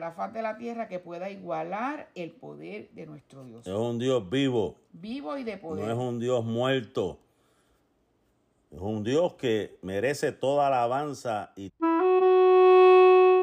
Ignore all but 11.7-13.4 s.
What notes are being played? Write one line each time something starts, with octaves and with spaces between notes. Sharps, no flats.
E4
F#4
F#4